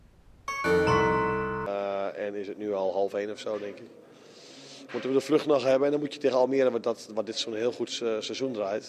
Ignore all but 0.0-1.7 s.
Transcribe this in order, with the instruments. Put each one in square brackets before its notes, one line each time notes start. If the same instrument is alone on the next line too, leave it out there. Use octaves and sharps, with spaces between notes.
[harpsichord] C#5 [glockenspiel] C#6
[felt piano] F2 D#3 [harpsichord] D#4 A4 D5 [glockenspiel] F#6
[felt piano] C2 C#6 B6 [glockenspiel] A#5 C6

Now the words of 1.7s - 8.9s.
en is het nu al half één of zo, denk ik. Moeten we de vlucht nog hebben en dan moet je tegen Almere, wat, dat, wat dit zo'n heel goed seizoen draait.